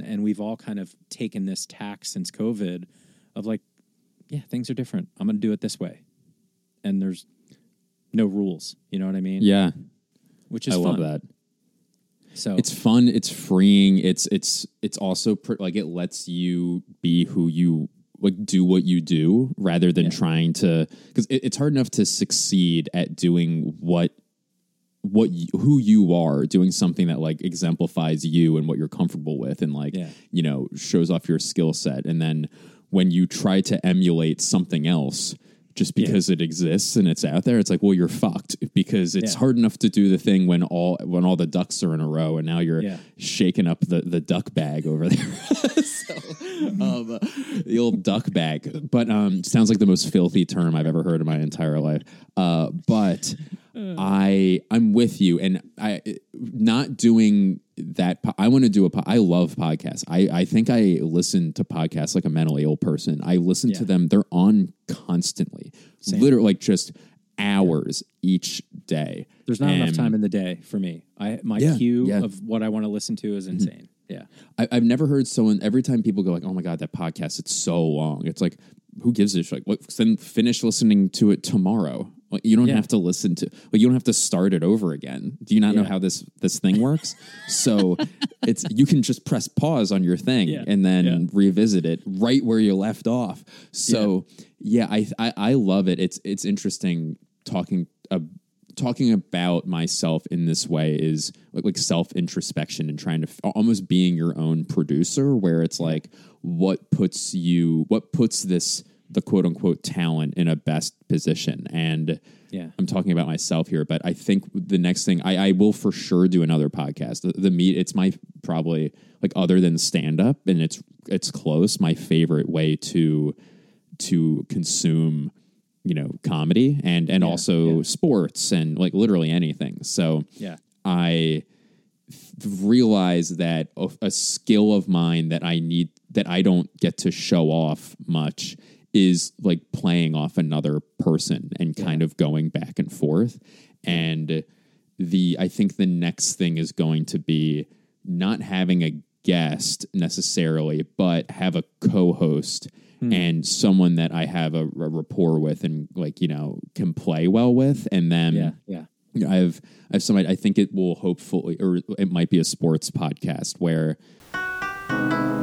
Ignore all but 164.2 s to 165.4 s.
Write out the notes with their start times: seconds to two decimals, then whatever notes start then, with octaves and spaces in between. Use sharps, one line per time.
164.34 F#4
164.62 G4
164.89 C3 D#3 G#3 B3 D#4 F#4
165.11 E4